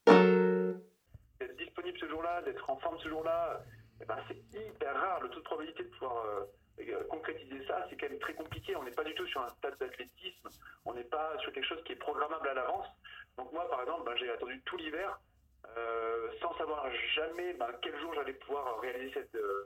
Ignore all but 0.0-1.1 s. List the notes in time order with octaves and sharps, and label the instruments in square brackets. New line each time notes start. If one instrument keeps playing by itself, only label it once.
[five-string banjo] F#3 B3 A4 A#4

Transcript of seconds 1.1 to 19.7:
d'être disponible ce jour-là, d'être en forme ce jour-là, eh ben, c'est hyper rare. Le taux de probabilité de pouvoir euh, euh, concrétiser ça, c'est quand même très compliqué. On n'est pas du tout sur un stade d'athlétisme, on n'est pas sur quelque chose qui est programmable à l'avance. Donc moi, par exemple, ben, j'ai attendu tout l'hiver euh, sans savoir jamais ben, quel jour j'allais pouvoir réaliser cette,